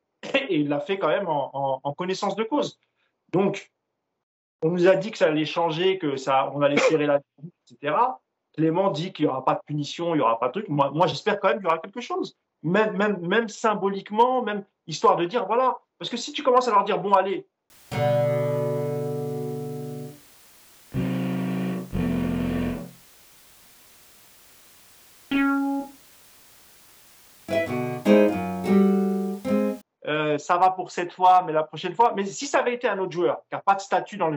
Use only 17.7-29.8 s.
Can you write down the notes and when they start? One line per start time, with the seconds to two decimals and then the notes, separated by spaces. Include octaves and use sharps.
17.92 B2 D3
20.94 C3 F#3 C4
21.93 F1 F3 A3 B3
25.31 C#4
27.48 E4 B4 E5
27.66 B2 D3 F#4
28.05 G#3 D#4 E4 G#4 C5 D5
28.28 F#2 F4
28.64 G3 F#4 A4
29.45 G#3 C4